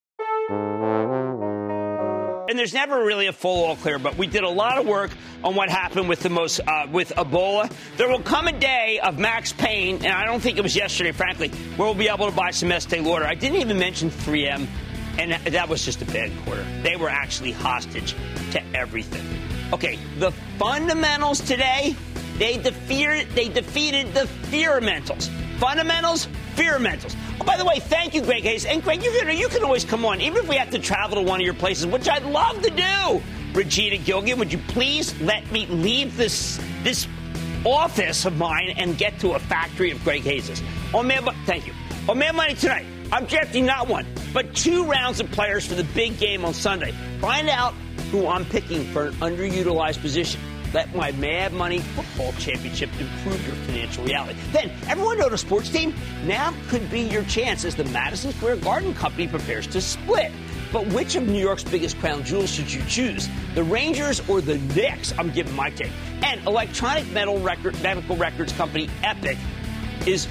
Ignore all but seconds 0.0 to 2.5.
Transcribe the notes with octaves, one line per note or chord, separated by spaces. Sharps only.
A4
G#2 A4
A2 C4
C3 F#3
G#2 D#4
D#4
G#2 F#3
F#3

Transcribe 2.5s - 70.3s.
and there's never really a full all clear, but we did a lot of work on what happened with the most uh, with Ebola. There will come a day of max pain, and I don't think it was yesterday, frankly, where we'll be able to buy some Estee Lauder. I didn't even mention 3M. And that was just a bad quarter. They were actually hostage to everything. Okay, the fundamentals today, they defeated they defeated the fearmentals. Fundamentals, fearmentals. Oh, by the way, thank you, Greg Hayes. And Greg, you can, you can always come on, even if we have to travel to one of your places, which I'd love to do. Regina Gilgan, would you please let me leave this this office of mine and get to a factory of Greg Hayes's? On oh, Man, thank you. On Mad Money tonight, I'm drafting not one, but two rounds of players for the big game on Sunday. Find out who I'm picking for an underutilized position. Let my Mad Money Football Championship improve your financial reality. Then, everyone know the sports team? Now could be your chance as the Madison Square Garden Company prepares to split. But which of New York's biggest crown jewels should you choose? The Rangers or the Knicks? I'm giving my take. And electronic metal record, medical records company Epic is